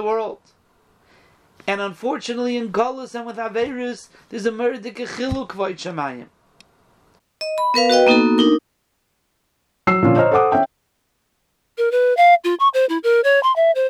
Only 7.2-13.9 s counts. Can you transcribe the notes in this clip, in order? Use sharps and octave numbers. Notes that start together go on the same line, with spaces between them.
D#5
B5
B3 A#4 B4 F5
F#4 B4 D#5 G5
A#3 B3 D#4 F#4 A4
D4 D#4 A#4
F#3 C#5 E6 C7
A#2 D3 F3 C#4 F4
C5 C#5 D#5 A#5 F6
A4 C5 F#5 D6 D#6
C#4 E5 G5
A#4
B4
F5
F4
C#6
C5
E4
A#4
C#5
C6
E5
C5